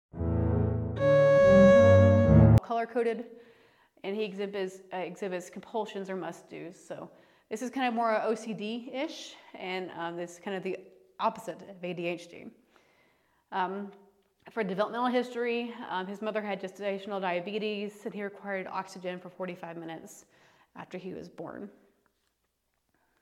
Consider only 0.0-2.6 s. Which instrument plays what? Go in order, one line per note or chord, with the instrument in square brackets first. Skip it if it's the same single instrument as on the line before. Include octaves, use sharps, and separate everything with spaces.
[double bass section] E2 A2
[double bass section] D3 [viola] C#5
[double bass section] F1 G3
G2 A#3
D#2 A2 D#3